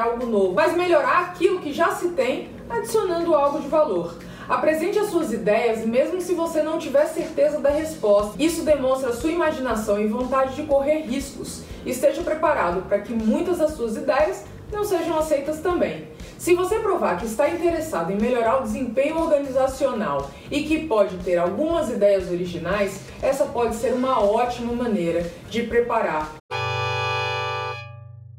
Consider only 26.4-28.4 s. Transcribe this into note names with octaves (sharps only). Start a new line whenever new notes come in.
G2 B2 G4 A4 B4 D5 G#5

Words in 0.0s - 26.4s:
algo novo, mas melhorar aquilo que já se tem, adicionando algo de valor. Apresente as suas ideias, mesmo se você não tiver certeza da resposta. Isso demonstra sua imaginação e vontade de correr riscos. Esteja preparado para que muitas das suas ideias não sejam aceitas também. Se você provar que está interessado em melhorar o desempenho organizacional e que pode ter algumas ideias originais, essa pode ser uma ótima maneira de preparar